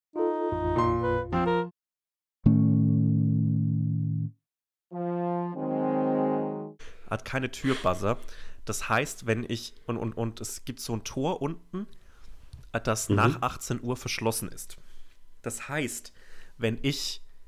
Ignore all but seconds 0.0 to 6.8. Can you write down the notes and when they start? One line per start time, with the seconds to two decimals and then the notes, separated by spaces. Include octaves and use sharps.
0.16 D#4 F4 A4
0.52 A1 F2 F4
0.76 A#2 C6
1.02 B4
1.33 F3 C4
1.47 A#4
2.46 A2 D#3 A3 C#4
4.93 F3
5.55 D#3 F#3 G#3 C4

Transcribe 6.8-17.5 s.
Hat keine Türbuzzer. Das heißt, wenn ich, und, und, und es gibt so ein Tor unten, das Mhm. nach 18 Uhr verschlossen ist. Das heißt, wenn ich